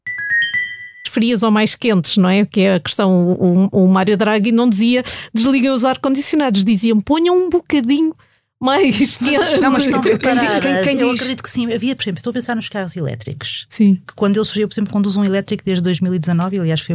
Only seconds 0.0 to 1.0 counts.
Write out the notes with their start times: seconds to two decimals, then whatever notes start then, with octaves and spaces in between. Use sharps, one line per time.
0.07 B6
0.18 G#6
0.30 A#6
0.42 G7
0.54 B6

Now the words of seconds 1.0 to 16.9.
frias ou mais quentes, não é? Que é a questão. O, o Mário Draghi não dizia desliguem os ar-condicionados, diziam ponham um bocadinho mais quentes. Não, mas quem- quem- quem eu diz- acredito que sim. Havia, por exemplo, estou a pensar nos carros elétricos. Sim. que quando ele surgiu, por exemplo, conduzo um elétrico desde 2019, e, aliás foi a